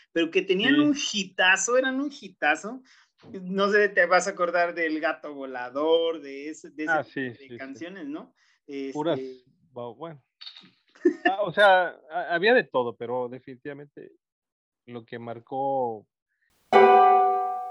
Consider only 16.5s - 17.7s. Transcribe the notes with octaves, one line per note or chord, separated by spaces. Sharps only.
G4 B4 F#5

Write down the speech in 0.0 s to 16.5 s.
pero que tenían un hitazo, eran un hitazo. No sé, te vas a acordar del gato volador, de, ese, de, ah, canciones, ¿no? Puras, este bueno. Ah, o sea, había de todo, pero definitivamente lo que marcó,